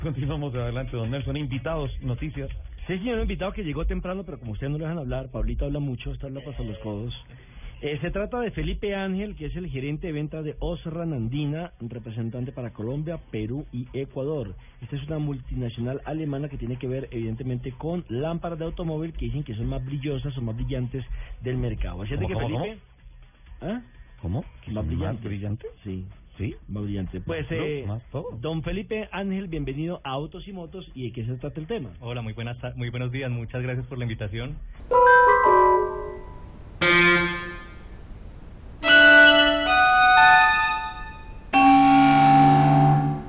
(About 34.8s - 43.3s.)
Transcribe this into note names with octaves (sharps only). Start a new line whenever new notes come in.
B4 C5 B5 E6
G6
G#4 C6 D6 B6
F#4 G#4 D5 D#5 A5 B5
F3
D4 E5 F#6
F#5 D#6
A5
D2 C#4 G5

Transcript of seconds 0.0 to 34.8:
Continuamos adelante, don Nelson. Invitados, noticias. Sí, señor, un invitado que llegó temprano, pero como ustedes no le dejan hablar, Pablito habla mucho, está la pasando los codos. Eh, se trata de Felipe Ángel, que es el gerente de ventas de Osran Andina, representante para Colombia, Perú y Ecuador. Esta es una multinacional alemana que tiene que ver, evidentemente, con lámparas de automóvil que dicen que son más brillosas o más brillantes del mercado. ¿Es cierto que ¿Cómo, cómo, Felipe? ¿Ah? ¿Cómo? ¿Que más brillante? brillante? Sí. ¿Sí? Más brillante. Pues, eh, luz, más todo. don Felipe Ángel, bienvenido a Autos y Motos. ¿Y de qué se trata el tema? Hola, muy buenas, muy buenos días. Muchas gracias por la invitación.